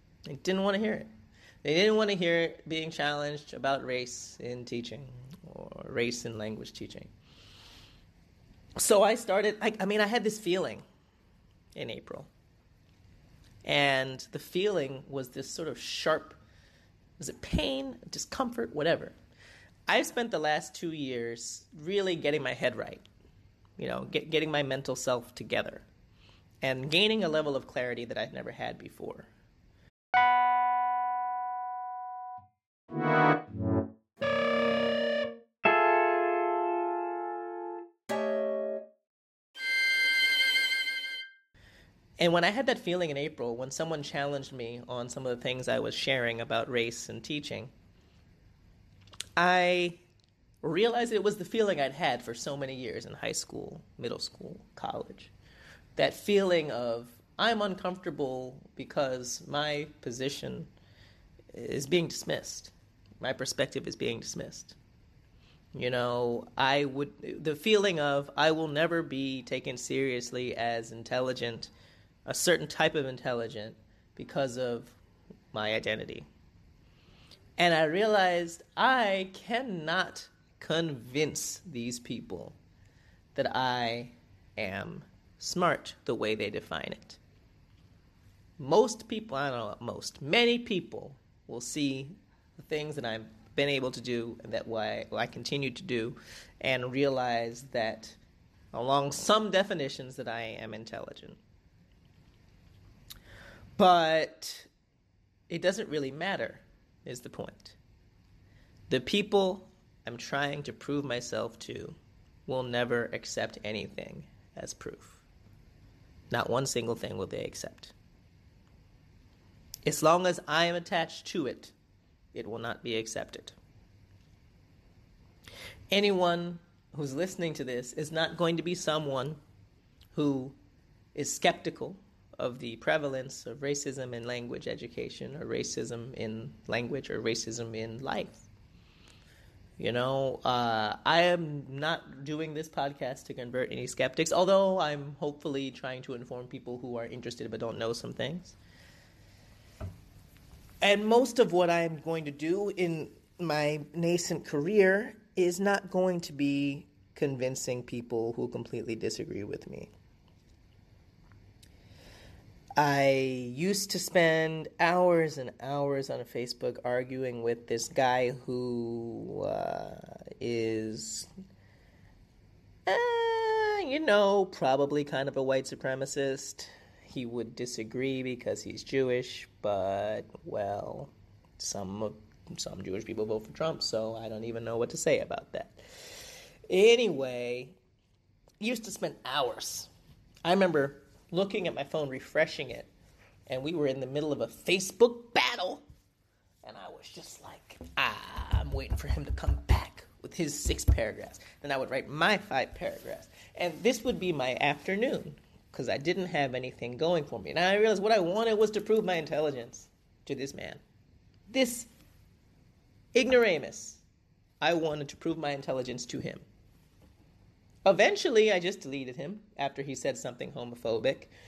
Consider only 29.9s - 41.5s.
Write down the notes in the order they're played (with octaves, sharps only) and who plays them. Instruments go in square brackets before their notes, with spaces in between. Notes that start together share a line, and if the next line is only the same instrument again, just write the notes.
[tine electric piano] F#5 B5
[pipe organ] D3 D#3 A#3 B3 E4 F#4
F#2 A2
[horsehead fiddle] A#3 [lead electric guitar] C#5 D5
[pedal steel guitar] F4 G#4 A4 E5
[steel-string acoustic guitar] A3 C#4 G4 C#5 D#5 E5
[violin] G6 C7